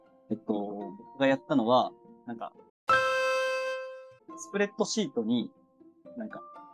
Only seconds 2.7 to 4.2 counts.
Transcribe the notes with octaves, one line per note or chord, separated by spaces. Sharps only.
C5 E6 G6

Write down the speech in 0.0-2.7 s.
えっと、僕がやったのは、なんか、